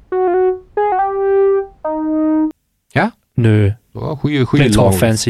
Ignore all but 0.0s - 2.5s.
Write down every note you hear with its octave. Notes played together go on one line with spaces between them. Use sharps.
F#4
F4
F#4
G#4
F#4
G4
D#4